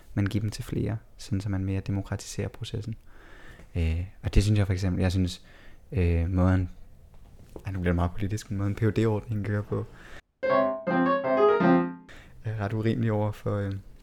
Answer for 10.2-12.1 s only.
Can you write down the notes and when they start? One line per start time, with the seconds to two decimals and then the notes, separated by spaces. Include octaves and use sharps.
10.43 C5
10.50 C3 C#5
10.87 F3 C4 C5
11.06 C#5
11.24 C3 C5
11.37 G#4
11.48 A#4
11.60 F3 C4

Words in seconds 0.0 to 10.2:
men give dem til flere, sådan så man mere demokratiserer processen. Øh, og det synes jeg for eksempel, jeg synes øh, måden, ej, nu bliver det meget politisk, men måden PhD-ordningen gør på,